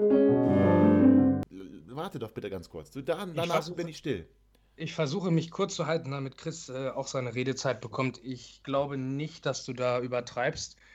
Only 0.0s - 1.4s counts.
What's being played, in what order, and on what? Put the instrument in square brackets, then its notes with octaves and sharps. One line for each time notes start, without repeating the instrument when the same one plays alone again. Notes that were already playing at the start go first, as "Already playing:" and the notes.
Already playing: [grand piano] G#3
C#4
B2
[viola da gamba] G2 [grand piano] D3
[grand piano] F3
A3
C4
D3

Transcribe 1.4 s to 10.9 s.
Warte doch bitte ganz kurz. Du, da, danach versuche- bin ich still. Ich versuche mich kurz zu halten, damit Chris äh, auch seine Redezeit bekommt. Ich glaube nicht, dass du da übertreibst.